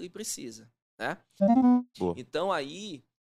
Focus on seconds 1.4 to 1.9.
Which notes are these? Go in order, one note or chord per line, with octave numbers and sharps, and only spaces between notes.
G3
A#3
C4
B3